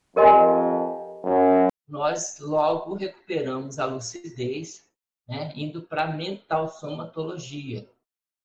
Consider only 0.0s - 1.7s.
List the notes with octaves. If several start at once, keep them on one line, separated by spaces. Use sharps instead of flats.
F2 G4 A#4 D#5 G#5 C6
F#2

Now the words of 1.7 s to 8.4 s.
nós logo recuperamos a lucidez, né, indo para a mental somatologia.